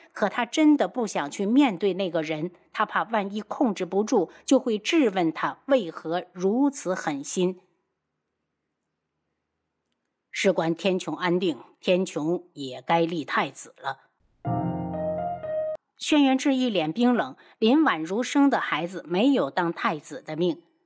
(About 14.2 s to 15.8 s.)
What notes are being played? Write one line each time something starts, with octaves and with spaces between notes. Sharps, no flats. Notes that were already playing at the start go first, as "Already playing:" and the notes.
F2 C3 D#3 F5
D#5
F5
D#5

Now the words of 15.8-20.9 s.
轩辕志一脸冰冷。林婉如生的孩子没有当太子的命。